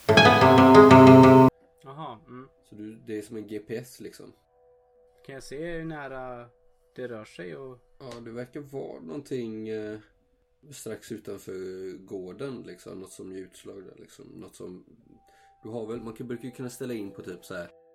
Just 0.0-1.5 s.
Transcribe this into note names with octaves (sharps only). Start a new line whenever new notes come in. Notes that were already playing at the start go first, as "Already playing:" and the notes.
A2
G#5
B3
C3
C3
G#3
C3
C3
C3